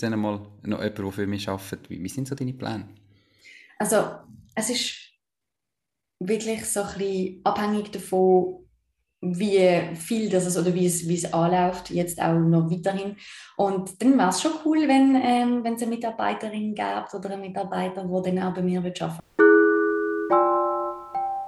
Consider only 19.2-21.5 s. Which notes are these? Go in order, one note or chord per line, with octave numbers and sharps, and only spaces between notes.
E4 G#4 D6 F#6
F4 D5 G5 G#5 C6 E6
G5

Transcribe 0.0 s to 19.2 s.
dann mal noch jemanden, der für mich arbeitet. Wie, wie sind so deine Pläne? Also, es ist wirklich so ein bisschen abhängig davon, wie viel das ist oder wie es, wie es anläuft, jetzt auch noch weiterhin. Und dann wäre es schon cool, wenn ähm, wenn es eine Mitarbeiterin gäbe oder einen Mitarbeiter, der dann auch bei mir arbeiten würde.